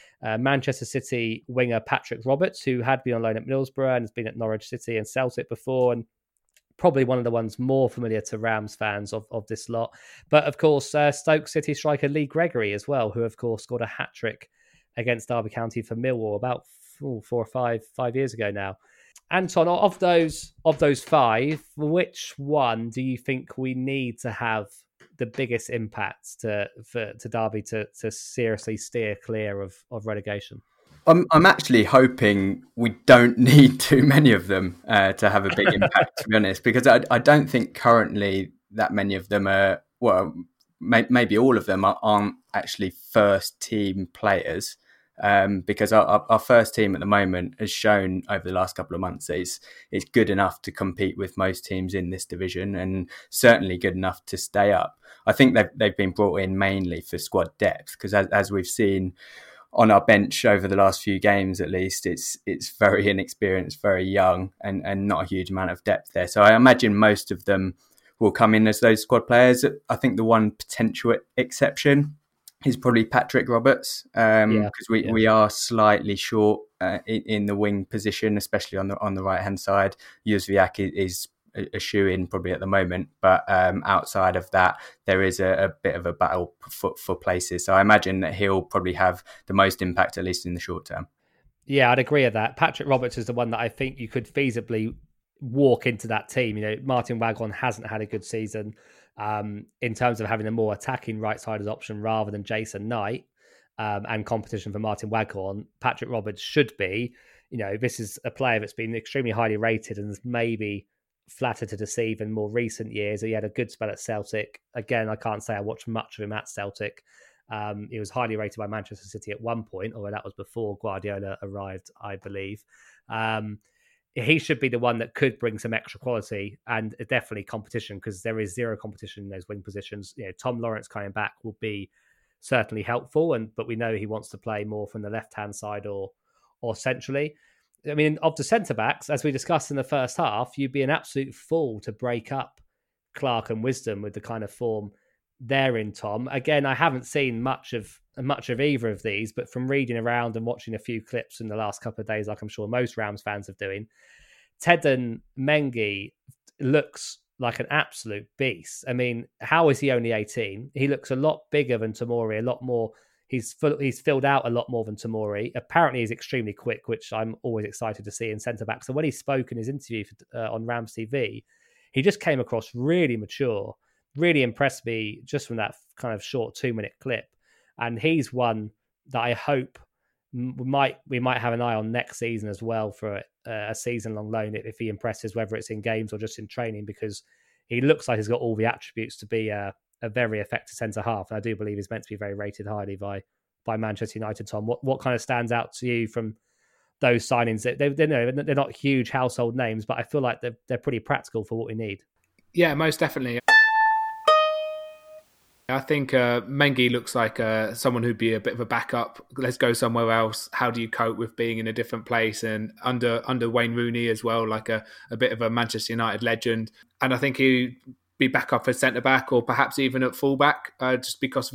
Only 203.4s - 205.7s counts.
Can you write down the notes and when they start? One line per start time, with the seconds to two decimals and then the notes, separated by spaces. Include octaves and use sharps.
203.48 A5
204.28 D#5